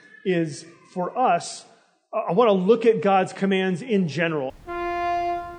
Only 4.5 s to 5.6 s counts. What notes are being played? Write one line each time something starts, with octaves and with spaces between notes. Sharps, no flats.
F4